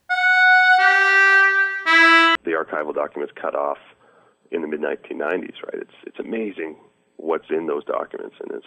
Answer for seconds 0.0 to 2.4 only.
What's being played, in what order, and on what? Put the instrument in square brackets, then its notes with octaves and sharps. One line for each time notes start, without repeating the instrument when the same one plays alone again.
[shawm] F#5
G4
E4